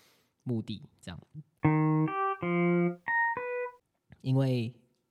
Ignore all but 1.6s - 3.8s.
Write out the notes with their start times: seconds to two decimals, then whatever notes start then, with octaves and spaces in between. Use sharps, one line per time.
1.65 D#3
2.08 G4
2.42 F3
3.08 A#5
3.37 B4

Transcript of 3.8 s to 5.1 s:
因为